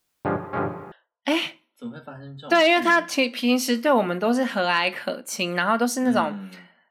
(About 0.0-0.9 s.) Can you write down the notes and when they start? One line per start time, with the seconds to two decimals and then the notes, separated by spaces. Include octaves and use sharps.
0.25 G2 D3 F3 G#3 C#4
0.53 G2 D3 F3 G#3 C#4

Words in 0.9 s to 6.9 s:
哎，怎么会发生这种？对，因为他平平时对我们都是和蔼可亲，然后都是那种、嗯